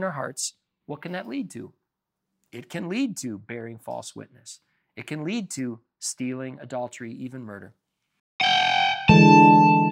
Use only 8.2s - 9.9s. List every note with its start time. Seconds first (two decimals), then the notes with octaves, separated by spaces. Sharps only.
8.41 F#5 G5
9.09 D3 E3 G#3 A5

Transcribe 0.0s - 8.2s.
our hearts, what can that lead to? It can lead to bearing false witness. It can lead to stealing, adultery, even murder.